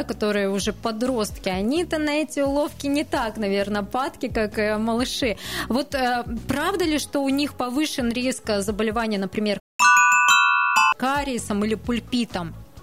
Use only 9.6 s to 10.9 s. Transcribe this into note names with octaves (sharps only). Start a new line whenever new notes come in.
B5 D6 F#6 E7
D#7
E7
C#6 F6 E7
A5 C6 E7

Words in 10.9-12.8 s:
кариесом или пульпитом?